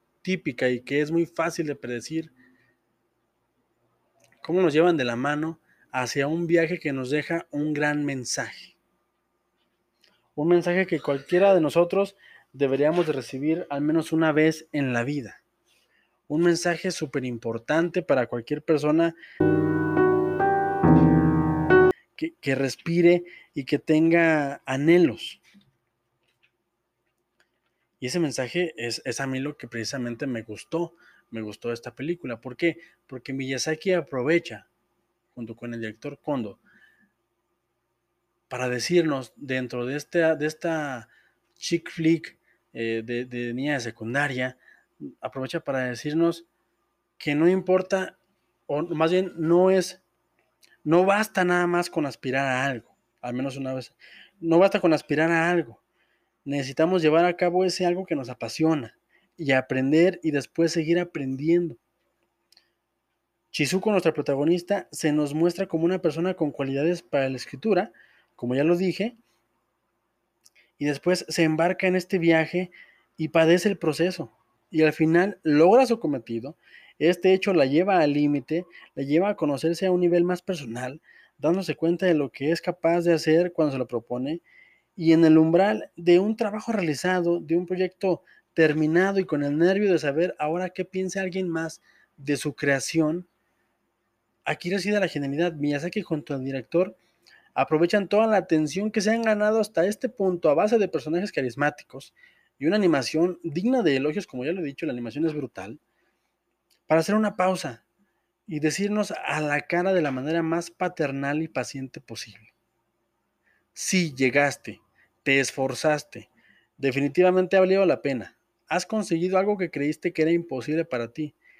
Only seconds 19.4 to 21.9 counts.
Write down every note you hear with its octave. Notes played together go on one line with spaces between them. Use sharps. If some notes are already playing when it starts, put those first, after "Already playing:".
Already playing: G2 D#3 F#4
F#4
G4
E2 C3 D#3
F#4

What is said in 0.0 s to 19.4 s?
típica y que es muy fácil de predecir cómo nos llevan de la mano hacia un viaje que nos deja un gran mensaje. Un mensaje que cualquiera de nosotros deberíamos de recibir al menos una vez en la vida. Un mensaje súper importante para cualquier persona